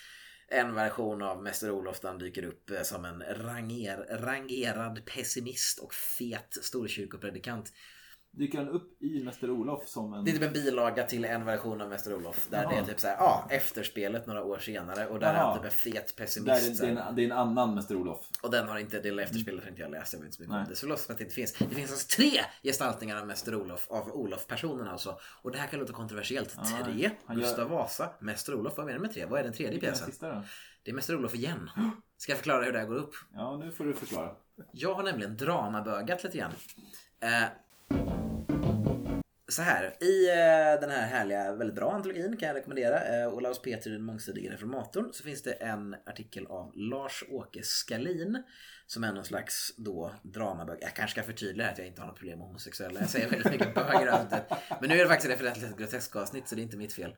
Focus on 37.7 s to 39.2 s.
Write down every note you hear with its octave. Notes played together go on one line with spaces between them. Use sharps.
E1 B1 B2 C#4
E1 A1 D#2
B1 D3 F3 D4
G#2 D#3 G3
A#2 C#4
F1 F2 D#3 C#4